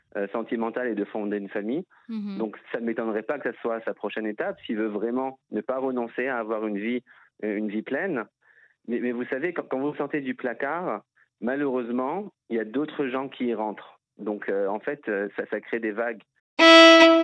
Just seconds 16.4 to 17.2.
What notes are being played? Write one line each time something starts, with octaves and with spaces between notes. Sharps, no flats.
E4